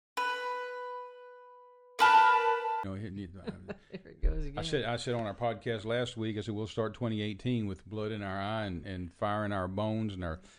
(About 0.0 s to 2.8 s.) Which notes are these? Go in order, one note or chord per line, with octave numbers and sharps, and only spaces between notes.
B4
A#4 B4 A5 B5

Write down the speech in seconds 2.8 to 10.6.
know. Here, there it goes again. I said I said on our podcast last week, I said we'll start 2018 with blood in our eye and, and fire in our bones and our,